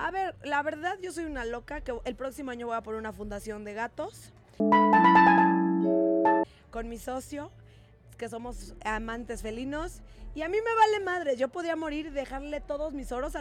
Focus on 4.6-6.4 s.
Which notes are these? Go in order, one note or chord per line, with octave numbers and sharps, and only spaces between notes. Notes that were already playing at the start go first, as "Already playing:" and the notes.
Already playing: G#3 D4 A4 E5
B5
F#3 C#4 E4 A5
B5
A5
G#5
A5
E4 G#4 C#5 E5
A5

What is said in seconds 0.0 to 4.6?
A ver, la verdad yo soy una loca que el próximo año voy a poner una fundación de gatos